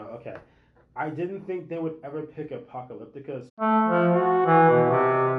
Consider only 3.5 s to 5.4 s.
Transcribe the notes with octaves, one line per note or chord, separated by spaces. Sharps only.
A3
F3
F#4
E3
B2
C3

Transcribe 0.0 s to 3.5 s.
okay. I didn't think they would ever pick Apocalyptica's